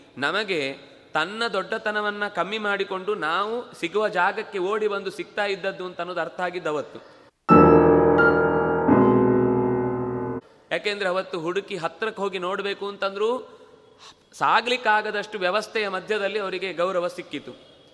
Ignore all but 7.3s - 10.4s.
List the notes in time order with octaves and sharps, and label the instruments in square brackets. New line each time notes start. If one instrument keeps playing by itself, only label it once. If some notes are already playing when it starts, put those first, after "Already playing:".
[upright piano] E1 E2 D3 F3 E6
F6
C2 B2 G#3